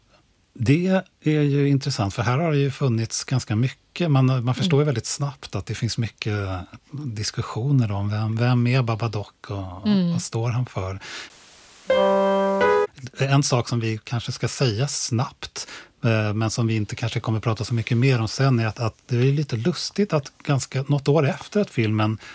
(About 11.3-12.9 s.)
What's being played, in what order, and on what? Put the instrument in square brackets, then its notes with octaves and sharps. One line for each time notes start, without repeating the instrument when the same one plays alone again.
[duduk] G3 [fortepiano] C5
[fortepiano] G#4 B4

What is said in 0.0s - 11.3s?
det är ju intressant, för här har det ju funnits ganska mycket. Man, man förstår ju väldigt snabbt att det finns mycket diskussioner om vem, vem är Babadook och vad står han för.